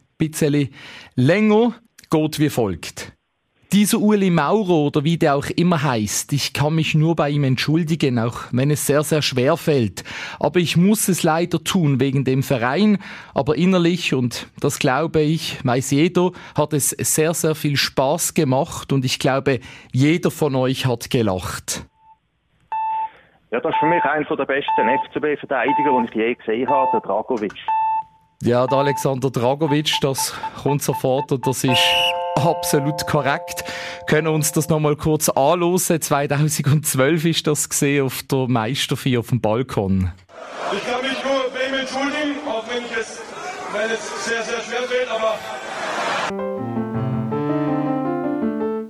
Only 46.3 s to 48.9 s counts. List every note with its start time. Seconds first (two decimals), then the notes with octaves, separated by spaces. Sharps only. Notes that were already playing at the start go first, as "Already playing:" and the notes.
Already playing: G3
46.39 C5
46.57 A#2 C4
46.76 A3
46.94 A2 C3
47.13 A2
47.31 D3 A4
47.49 D#4
47.67 C4
47.86 C4
48.05 F4
48.24 D4
48.42 A3
48.60 A4